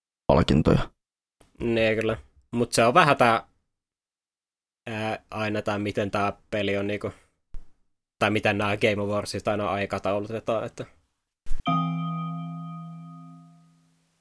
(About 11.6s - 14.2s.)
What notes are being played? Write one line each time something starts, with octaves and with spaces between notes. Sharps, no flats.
E3 C4 F5 D#6 D7 G7